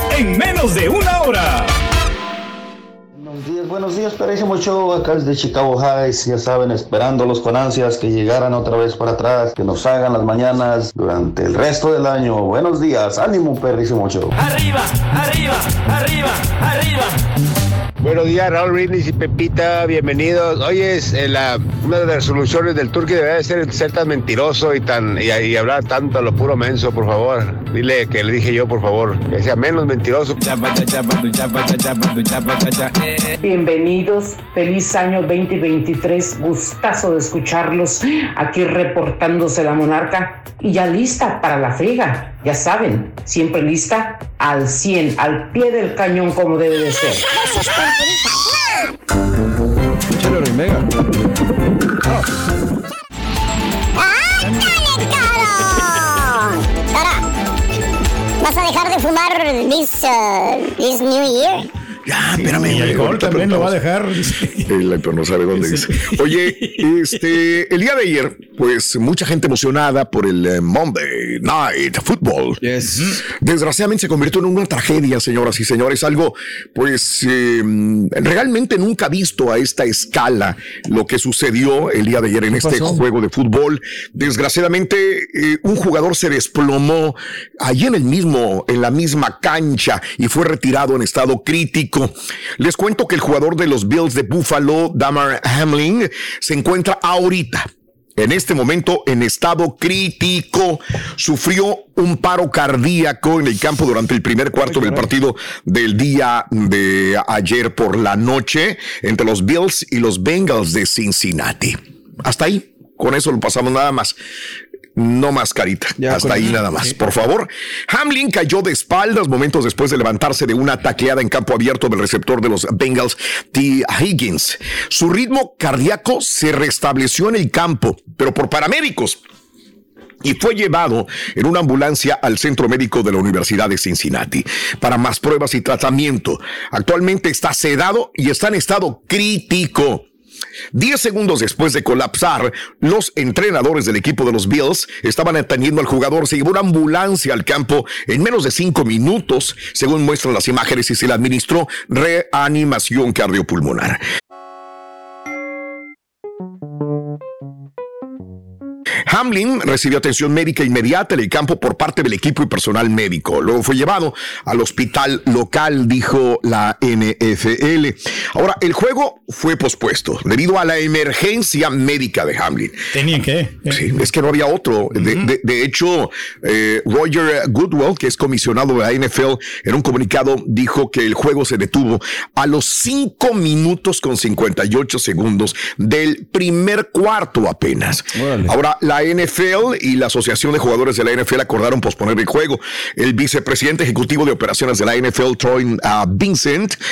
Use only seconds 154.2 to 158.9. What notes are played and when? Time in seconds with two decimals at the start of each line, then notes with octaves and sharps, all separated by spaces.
154.31 C#4 F#4 E5
155.26 D4 C#5 C7
156.24 G#4
156.40 F#3
156.62 D3
156.80 D3
157.21 C5
157.41 C#3
157.78 B4
158.02 C4
158.20 F#2
158.61 C#4